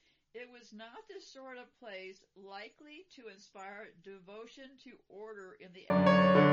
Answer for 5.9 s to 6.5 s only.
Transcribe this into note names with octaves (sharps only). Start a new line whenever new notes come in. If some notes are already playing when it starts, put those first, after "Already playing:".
Already playing: F#2 D3 C#5 D5
C#5
D3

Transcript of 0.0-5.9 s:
It was not the sort of place likely to inspire devotion to order in the